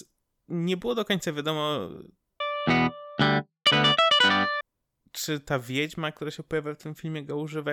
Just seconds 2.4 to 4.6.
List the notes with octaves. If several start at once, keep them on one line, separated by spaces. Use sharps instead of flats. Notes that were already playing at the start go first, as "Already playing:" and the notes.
Already playing: D5
E2 B2 B3
D2 D3 G3
D5
D2 D3 B3 B4
D5
E5
D5
G2 G3 B3 B4
D5